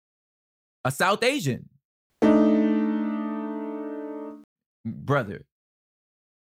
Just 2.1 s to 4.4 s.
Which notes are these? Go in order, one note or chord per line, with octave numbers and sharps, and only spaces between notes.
A3 D4 D#4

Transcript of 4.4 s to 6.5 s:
brother.